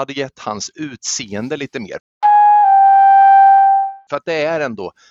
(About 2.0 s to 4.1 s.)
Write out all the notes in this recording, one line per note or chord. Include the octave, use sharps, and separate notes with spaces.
G#5
G5